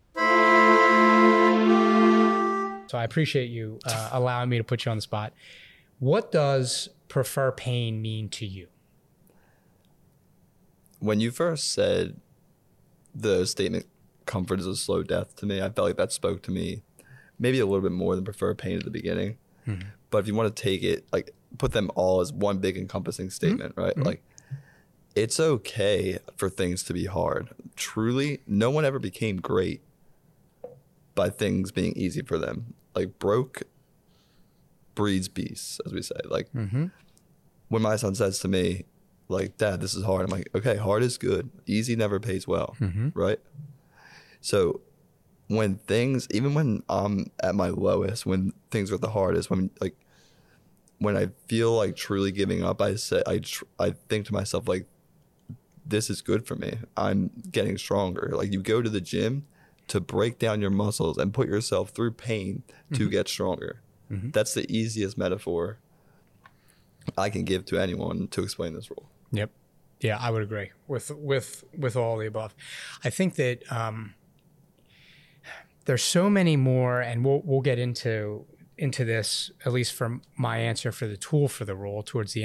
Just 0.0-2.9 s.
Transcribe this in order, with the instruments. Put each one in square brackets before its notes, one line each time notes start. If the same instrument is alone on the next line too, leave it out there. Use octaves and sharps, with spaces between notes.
[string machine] A3 F4 [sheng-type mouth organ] E4 C5 B5
[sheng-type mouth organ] G4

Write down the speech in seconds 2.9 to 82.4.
So I appreciate you uh, allowing me to put you on the spot. What does prefer pain mean to you? when you first said the statement comfort is a slow death to me i felt like that spoke to me maybe a little bit more than prefer pain at the beginning. Hmm. But if you want to take it like put them all as one big encompassing statement hmm. right? Hmm. Like it's okay for things to be hard. Truly no one ever became great by things being easy for them. Like broke breeds beasts as we say like mm-hmm. when my son says to me, like, Dad, this is hard, I'm like, okay, hard is good. Easy never pays well, mm-hmm. right? So when things, even when I'm at my lowest, when things are the hardest, when like, when I feel like truly giving up, I say, I, tr- I think to myself, like, this is good for me. I'm getting stronger. Like, you go to the gym to break down your muscles and put yourself through pain to mm-hmm. get stronger. That's the easiest metaphor I can give to anyone to explain this rule. Yep. Yeah, I would agree with with with all the above. I think that um, there's so many more, and we'll we'll get into into this at least from my answer for the tool for the rule towards the